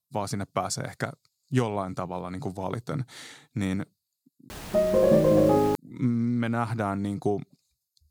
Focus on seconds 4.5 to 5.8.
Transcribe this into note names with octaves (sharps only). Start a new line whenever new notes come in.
F#3 D#5
F#3 C5
C#5
D#3 D5
C5
G#2
C#5
C4 G#4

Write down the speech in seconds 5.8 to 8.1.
me nähdään niin kuin